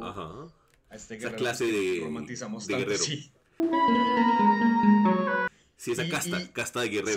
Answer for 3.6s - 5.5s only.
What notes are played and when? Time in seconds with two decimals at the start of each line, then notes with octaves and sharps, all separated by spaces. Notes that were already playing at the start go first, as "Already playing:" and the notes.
Already playing: E4
3.73 C#4 B5
3.88 A#3
3.95 B3
4.07 B3
4.17 A#3 A#5
4.28 A#3
4.39 G#3
4.46 A#5
4.61 A#3
4.76 A#5
4.83 G#3
5.05 F#3 C#5
5.27 B4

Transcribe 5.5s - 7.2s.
Sí, esa casta, casta de guerrero.